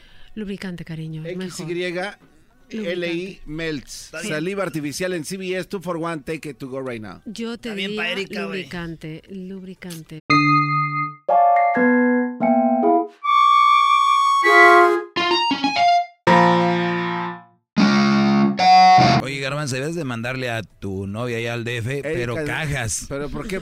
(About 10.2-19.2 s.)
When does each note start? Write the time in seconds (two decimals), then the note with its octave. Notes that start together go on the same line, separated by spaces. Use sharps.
10.30 D3 D#6 C7
11.29 C#5 D5 F5 G#5 A5 D6
11.56 A#6 C7
11.74 B3 B4 A5 G#6 A#6 C7
12.40 A#3 B3 E5 G5 G#5 C#7
12.82 E4 G#4 F5 B5
13.24 C#6 D6
14.44 F4 G#4 C#6 B6
15.17 F4
15.31 A#5
15.51 C#4
15.64 G#5
15.76 F5
16.27 A#2 F3 A#5 B5
17.78 G#3 C#4
18.59 C#5 F#5
18.98 E2 C3 G#3 D#4 F#4 F5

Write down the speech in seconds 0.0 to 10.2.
Lubricante, cariño. es mejor. XY-LI Melts. Saliva artificial en CVS 2 for 1. Take it to go right now. Yo te güey. lubricante, lubricante.